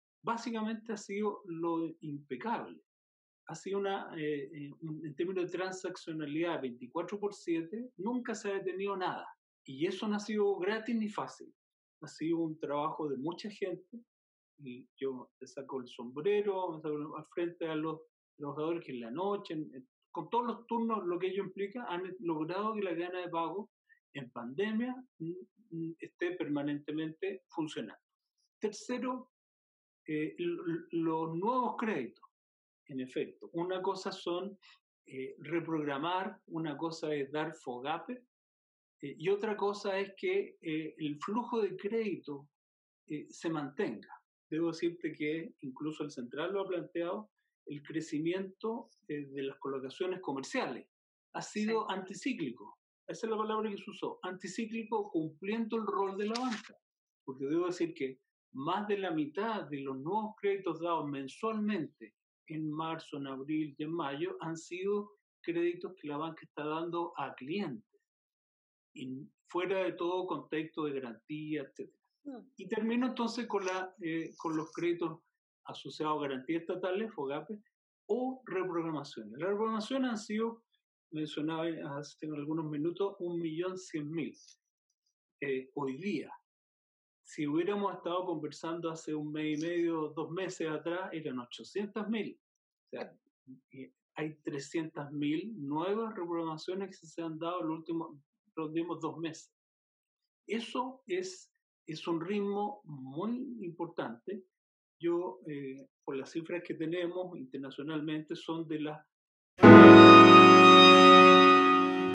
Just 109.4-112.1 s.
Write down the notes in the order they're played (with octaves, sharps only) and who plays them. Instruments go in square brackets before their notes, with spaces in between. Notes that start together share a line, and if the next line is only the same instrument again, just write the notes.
[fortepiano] A2 G#3 B3 [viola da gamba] F#3 C#4 [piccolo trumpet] D#6